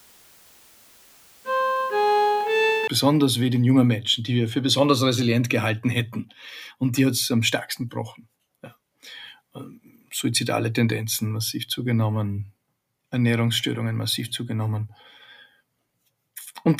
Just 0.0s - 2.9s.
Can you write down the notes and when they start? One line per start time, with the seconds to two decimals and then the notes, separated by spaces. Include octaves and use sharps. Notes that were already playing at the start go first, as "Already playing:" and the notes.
1.47 C5
1.91 G#4 G#5
2.45 A4 A5